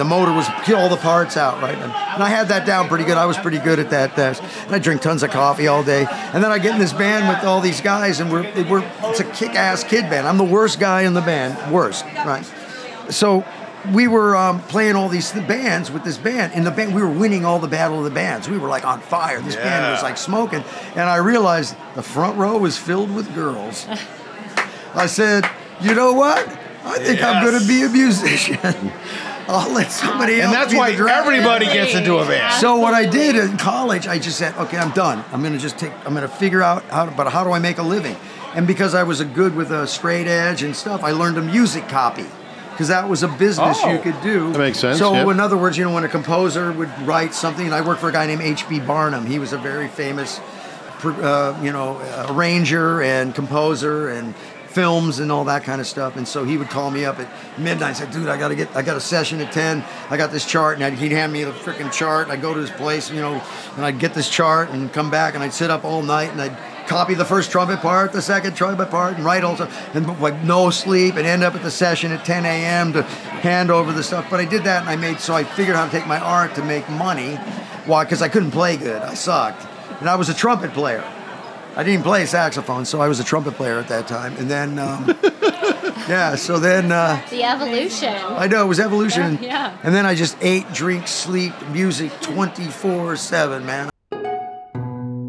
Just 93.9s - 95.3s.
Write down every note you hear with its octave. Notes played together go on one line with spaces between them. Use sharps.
G#4
F#5
B2